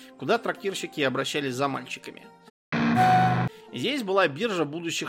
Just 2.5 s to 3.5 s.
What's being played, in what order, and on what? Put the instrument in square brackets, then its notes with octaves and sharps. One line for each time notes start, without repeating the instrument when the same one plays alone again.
[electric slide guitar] D3 E3 A#3
[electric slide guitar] B2 F3 [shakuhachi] F#5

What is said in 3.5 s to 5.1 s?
Здесь была биржа будущих